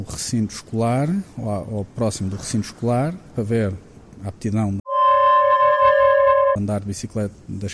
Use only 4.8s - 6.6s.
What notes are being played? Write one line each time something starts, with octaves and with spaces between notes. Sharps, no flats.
C#5 D5 C6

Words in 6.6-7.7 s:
andar de bicicleta das